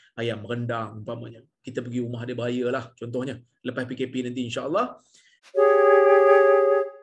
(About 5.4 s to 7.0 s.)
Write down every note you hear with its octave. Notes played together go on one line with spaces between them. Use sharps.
G4 G#4 C#5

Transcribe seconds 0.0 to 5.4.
ayam rendang umpamanya. Kita pergi rumah dia beraya lah contohnya. Lepas PKP nanti insya-Allah